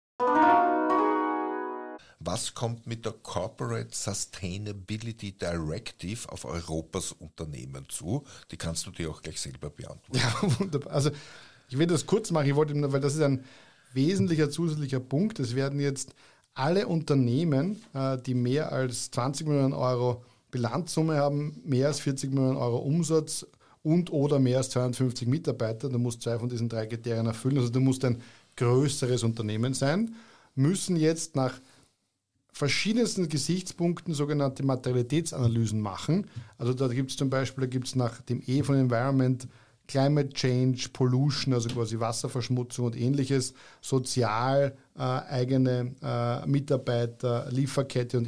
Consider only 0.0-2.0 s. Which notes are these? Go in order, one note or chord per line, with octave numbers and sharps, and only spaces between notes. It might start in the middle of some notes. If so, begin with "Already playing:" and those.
B3
D4
D#4
F4
F#4
F#4
G#4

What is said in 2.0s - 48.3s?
Was kommt mit der Corporate Sustainability Directive auf Europas Unternehmen zu? Die kannst du dir auch gleich selber beantworten. Ja, wunderbar. Also ich will das kurz machen, ich wollte, weil das ist ein wesentlicher zusätzlicher Punkt. Es werden jetzt alle Unternehmen, äh, die mehr als 20 Millionen Euro Bilanzsumme haben, mehr als 40 Millionen Euro Umsatz und oder mehr als 250 Mitarbeiter, du musst zwei von diesen drei Kriterien erfüllen, also du musst ein größeres Unternehmen sein, müssen jetzt nach verschiedensten Gesichtspunkten sogenannte Materialitätsanalysen machen. Also da gibt es zum Beispiel, da gibt es nach dem E von Environment Climate Change, Pollution, also quasi Wasserverschmutzung und ähnliches, sozial, äh, eigene äh, Mitarbeiter, Lieferkette und